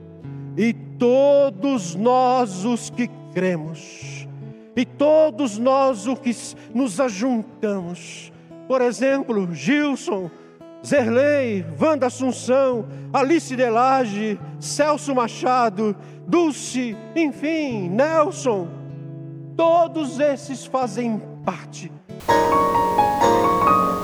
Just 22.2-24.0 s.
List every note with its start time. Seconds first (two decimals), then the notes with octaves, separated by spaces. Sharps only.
22.28 A#2 G#3 D#4 C#5 A#5
22.44 A#5
22.52 C#6
22.75 A#5
22.98 G#5
23.21 G#2 F3 A#3 C#4 F4 A#5
23.44 C#6
23.61 C#6
23.67 D#6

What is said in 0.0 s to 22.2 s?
e todos nós os que cremos, e todos nós os que nos ajuntamos, por exemplo, Gilson, Zerlei, Wanda Assunção, Alice Delage, Celso Machado, Dulce, enfim, Nelson, todos esses fazem parte